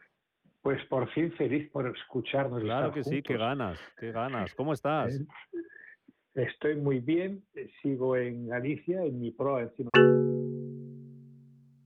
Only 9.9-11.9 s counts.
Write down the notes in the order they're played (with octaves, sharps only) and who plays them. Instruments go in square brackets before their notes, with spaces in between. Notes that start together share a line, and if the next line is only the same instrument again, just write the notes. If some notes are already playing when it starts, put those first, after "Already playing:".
[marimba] C#3 A#3 F#4 G#4 B4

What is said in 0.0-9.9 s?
Pues por fin feliz por escucharnos. Claro que sí, qué ganas, qué ganas. ¿Cómo estás? Estoy muy bien, sigo en Galicia, en mi proa encima